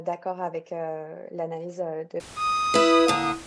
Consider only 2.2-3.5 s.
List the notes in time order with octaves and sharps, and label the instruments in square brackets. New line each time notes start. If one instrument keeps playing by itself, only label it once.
[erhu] D#6
[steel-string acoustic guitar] E4 B4
A#2 D3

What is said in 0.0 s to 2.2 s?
d'accord avec l'analyse de